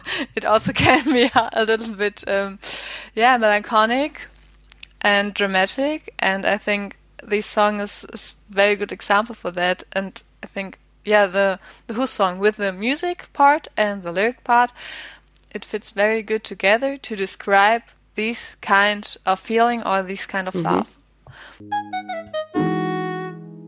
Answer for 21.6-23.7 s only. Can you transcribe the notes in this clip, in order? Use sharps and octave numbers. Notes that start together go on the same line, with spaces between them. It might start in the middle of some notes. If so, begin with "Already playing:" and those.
Already playing: G#2
G#5
F#5
F#5
E5
D#5
E3 G#3 D#4 F#4 G#4